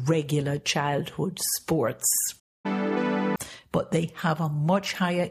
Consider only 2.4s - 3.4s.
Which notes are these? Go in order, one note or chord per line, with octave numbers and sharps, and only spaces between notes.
E3 G3 B3 D4 A4
B4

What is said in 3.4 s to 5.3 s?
But they have a much higher